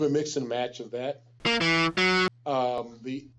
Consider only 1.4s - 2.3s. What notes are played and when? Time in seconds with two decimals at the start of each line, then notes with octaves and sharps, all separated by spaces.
1.46 A#3
1.61 E3
1.98 F#3